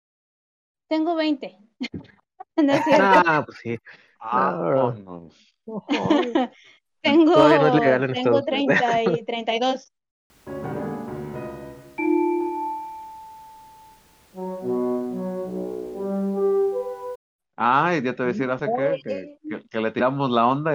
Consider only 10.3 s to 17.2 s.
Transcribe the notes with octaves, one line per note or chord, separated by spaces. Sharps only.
D2 C#4
C2 F#2 D#3 F#5 G5
G#3 A#3 B3 D4 G#4 A4
D2 D3
C#2 B4 D#5
D#4 F4 A5 D7
A5
F#3
B2
F#3
B1
G3
G4
B4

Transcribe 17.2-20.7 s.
Ay, ya te voy a decir, hace que, que, que- que le tiramos la onda